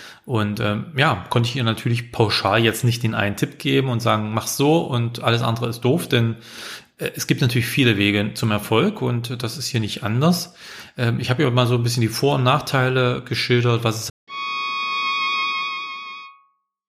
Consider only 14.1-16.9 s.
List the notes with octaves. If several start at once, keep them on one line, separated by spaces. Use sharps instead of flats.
C#6 D#6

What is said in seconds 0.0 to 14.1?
Und ähm, ja, konnte ich ihr natürlich pauschal jetzt nicht den einen Tipp geben und sagen, mach so und alles andere ist doof, denn äh, es gibt natürlich viele Wege zum Erfolg und das ist hier nicht anders. Ähm, ich habe ja mal so ein bisschen die Vor- und Nachteile geschildert, was es